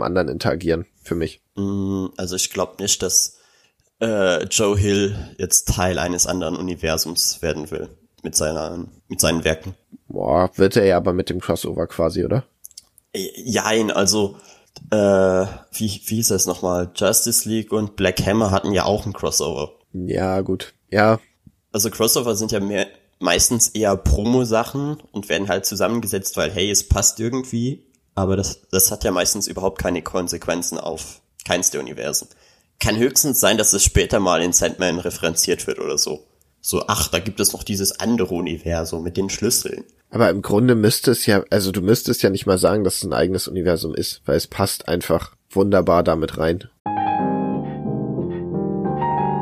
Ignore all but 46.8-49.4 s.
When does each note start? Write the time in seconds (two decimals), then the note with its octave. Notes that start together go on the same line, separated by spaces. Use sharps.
46.86 G#2 G#5
46.97 G5
47.06 G#5
47.19 D#3 G3 C4 G5
47.52 D2
47.85 C3 D#3 G#3
48.18 F2
48.51 D#3 G3
48.85 D2 G5
49.01 A#5
49.11 G5
49.18 D3 G3 G#5